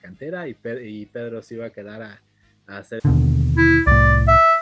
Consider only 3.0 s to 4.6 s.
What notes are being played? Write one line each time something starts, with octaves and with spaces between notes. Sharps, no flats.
D#2 B2 D3
E4
C2 A2 D5
E5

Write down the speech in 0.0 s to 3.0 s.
cantera y, Pedro se iba a quedar a, hacer